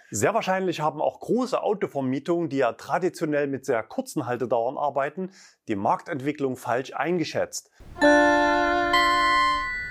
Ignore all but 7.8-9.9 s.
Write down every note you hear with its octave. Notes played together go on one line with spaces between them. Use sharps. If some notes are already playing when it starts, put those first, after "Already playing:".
D4 F4 D5 A5 F#6 A6
C6 B6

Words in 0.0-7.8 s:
Sehr wahrscheinlich haben auch große Autovermietungen, die ja traditionell mit sehr kurzen Haltedauern arbeiten, die Marktentwicklung falsch eingeschätzt.